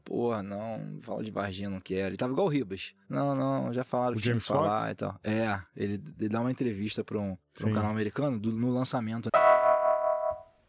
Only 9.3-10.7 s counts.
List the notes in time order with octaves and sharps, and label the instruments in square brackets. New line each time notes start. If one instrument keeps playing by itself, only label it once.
[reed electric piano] D#5 E5 F#5 B5 C#6